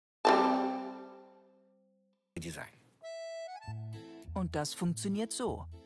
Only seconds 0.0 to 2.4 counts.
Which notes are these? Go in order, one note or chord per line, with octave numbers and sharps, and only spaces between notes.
G3 C4 A5